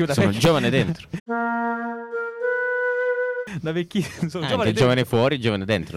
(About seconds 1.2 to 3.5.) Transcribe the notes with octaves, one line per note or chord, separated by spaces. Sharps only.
A#3
A#4
B4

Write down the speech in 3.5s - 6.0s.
da vecchissimo. Sono Anche giovane giovane, dentro. fuori, giovane dentro.